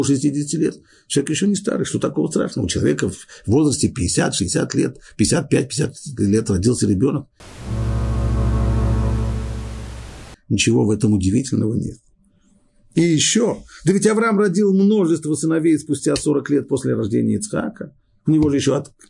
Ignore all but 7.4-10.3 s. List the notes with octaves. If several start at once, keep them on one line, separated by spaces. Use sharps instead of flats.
B1 A2